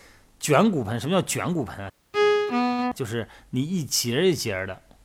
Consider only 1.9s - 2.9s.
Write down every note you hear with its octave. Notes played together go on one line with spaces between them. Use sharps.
G#4
B3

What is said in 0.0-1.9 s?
卷骨盆，什么叫卷骨盆啊？